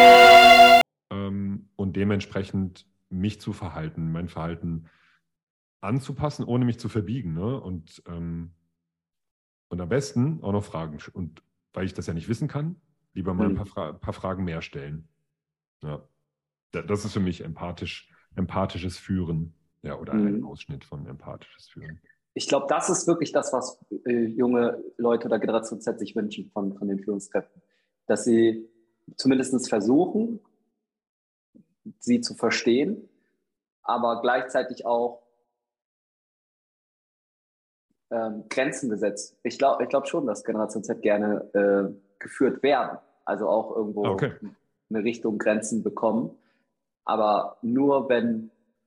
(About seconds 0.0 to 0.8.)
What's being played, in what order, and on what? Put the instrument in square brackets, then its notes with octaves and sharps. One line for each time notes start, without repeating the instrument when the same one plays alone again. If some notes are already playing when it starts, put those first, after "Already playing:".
Already playing: [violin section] B3 F#4 F5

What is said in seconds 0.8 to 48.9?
ähm, und dementsprechend mich zu verhalten, mein Verhalten anzupassen, ohne mich zu verbiegen. Ne? Und, ähm, und am besten auch noch Fragen. Und weil ich das ja nicht wissen kann, lieber mal ein paar, Fra paar Fragen mehr stellen. Ja. Das ist für mich empathisch, empathisches Führen. Ja, oder mhm. ein Ausschnitt von empathisches Führen. Ich glaube, das ist wirklich das, was äh, junge Leute oder Generation Z sich wünschen von, von den Führungskräften. Dass sie zumindest versuchen, sie zu verstehen, aber gleichzeitig auch ähm, Grenzen gesetzt. Ich glaube ich glaub schon, dass Generation Z gerne äh, geführt werden. Also auch irgendwo Okay. eine Richtung Grenzen bekommen. Aber nur wenn